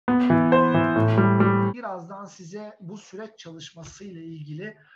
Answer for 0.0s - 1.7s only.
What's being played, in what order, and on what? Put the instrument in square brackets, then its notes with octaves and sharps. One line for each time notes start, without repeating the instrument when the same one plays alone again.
[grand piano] B3
E3
C5
E3
A2
G3
G3